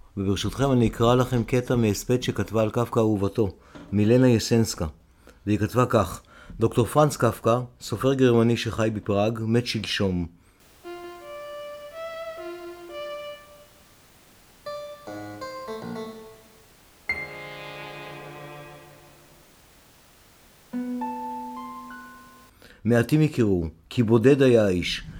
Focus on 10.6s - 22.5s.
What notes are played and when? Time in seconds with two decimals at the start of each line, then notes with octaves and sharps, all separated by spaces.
10.85 F4
11.23 D5
11.94 E5
12.40 F4
12.92 D5
14.66 D5
15.07 G#2
15.41 C5
15.68 A3
15.82 A#1
15.96 A3
17.09 D3 F3 G#3 C7
20.73 B3
21.01 A5
21.56 C6
21.90 F#6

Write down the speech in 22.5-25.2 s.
מעטים הכירו, כי בודד היה האיש.